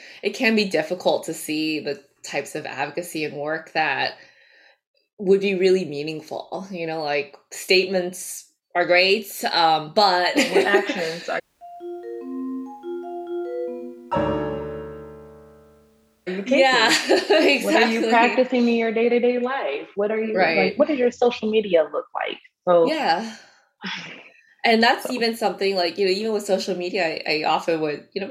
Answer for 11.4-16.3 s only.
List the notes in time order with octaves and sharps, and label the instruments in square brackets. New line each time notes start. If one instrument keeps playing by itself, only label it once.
[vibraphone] F5
F4
A#4
C4
G#5
F4
F5
F4
B4
B3
[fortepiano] D2 D#3 C#5 D5 A#5 E6